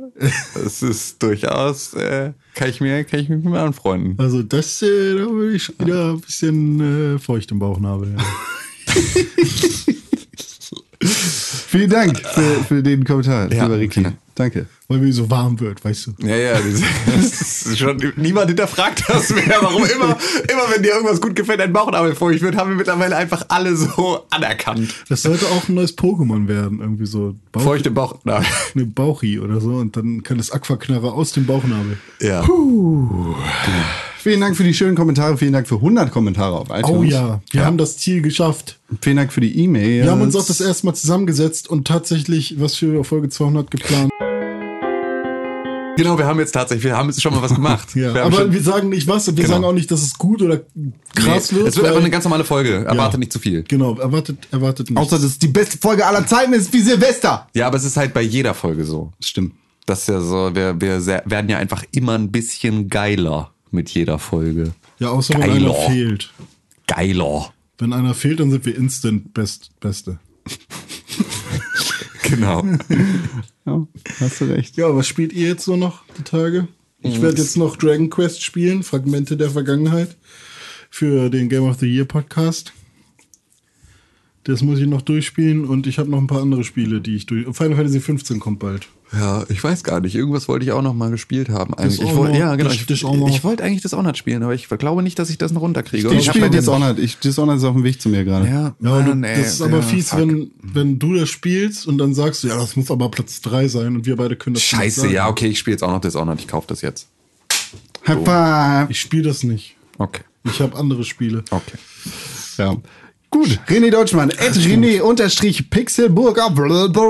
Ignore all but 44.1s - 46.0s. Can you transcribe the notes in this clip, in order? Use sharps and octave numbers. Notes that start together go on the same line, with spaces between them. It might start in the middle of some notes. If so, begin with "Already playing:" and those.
Already playing: G#4
G#3 B4 C#5
E4
G#4
C4 F4 G4
C4
C4
G#4
C4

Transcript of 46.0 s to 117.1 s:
Genau, wir haben jetzt tatsächlich, wir haben jetzt schon mal was gemacht. Ja, wir aber wir sagen nicht was und wir Genau. sagen auch nicht, dass es gut oder krass nee, wird. Es wird einfach eine ganz normale Folge. Erwartet Ja. nicht zu viel. Genau, erwartet, erwartet nicht. Außer, dass es die beste Folge aller Zeiten ist, wie Silvester. Ja, aber es ist halt bei jeder Folge so. Stimmt. Das ist ja so, wir, wir sehr- werden ja einfach immer ein bisschen geiler mit jeder Folge. Ja, außer wenn Geiler. einer fehlt. Geiler. Wenn einer fehlt, dann sind wir instant best, Beste. Genau. Ja, hast du recht. Ja, was spielt ihr jetzt so noch die Tage? Ich werde jetzt noch Dragon Quest spielen, Fragmente der Vergangenheit, für den Game of the Year Podcast. Das muss ich noch durchspielen und ich habe noch ein paar andere Spiele, die ich durch. Final Fantasy 15 kommt bald. Ja, ich weiß gar nicht. Irgendwas wollte ich auch noch mal gespielt haben. Eigentlich. Ich wollte, ja, genau. Ich, das auch noch. ich wollte eigentlich das auch nicht spielen, aber ich glaube nicht, dass ich das noch runterkriege. Ich hab spiele Dishonored. Ich, Dishonored ist auf dem Weg zu mir gerade. Ja, Ja, du, Mann, ey. das ist aber ja, fies, fuck. wenn, wenn du das spielst und dann sagst du, ja, das muss aber Platz 3 sein und wir beide können das nicht Scheiße, sagen. ja, okay, ich spiele jetzt auch noch Dishonored. Ich kaufe das jetzt. High five. Ich spiele das nicht. Okay. Ich habe andere Spiele. Okay. Ja. Gut. René Deutschmann. At René unterstrich Pixelburg.